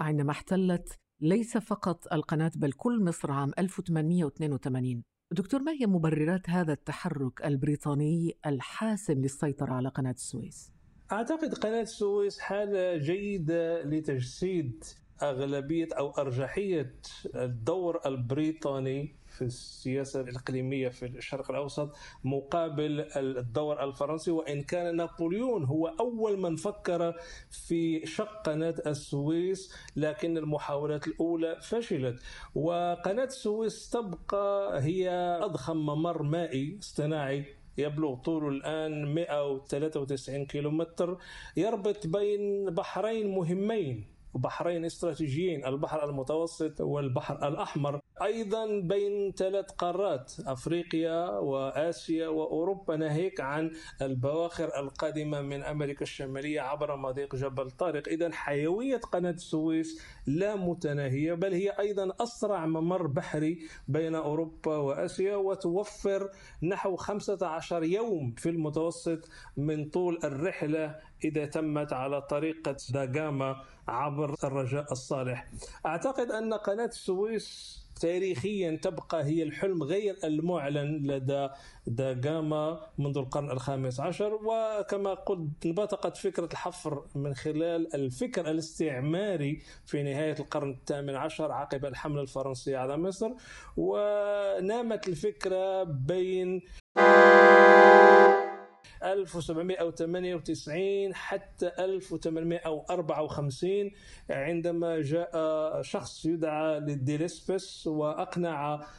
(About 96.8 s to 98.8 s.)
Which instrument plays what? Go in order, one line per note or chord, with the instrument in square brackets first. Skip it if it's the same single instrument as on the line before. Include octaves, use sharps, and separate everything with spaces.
[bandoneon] G3 G#3 F4 G4 G#4 B4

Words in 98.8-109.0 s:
1798 حتى 1854 عندما جاء شخص يدعى للديليسبس وأقنع